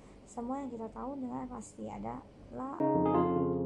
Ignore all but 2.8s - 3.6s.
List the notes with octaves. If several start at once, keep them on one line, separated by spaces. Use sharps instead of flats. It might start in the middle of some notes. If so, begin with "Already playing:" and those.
Already playing: C#3 D#4
F2
G#4
F2 F4
C#3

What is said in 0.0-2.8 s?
Semua yang kita tahu dengan pasti adalah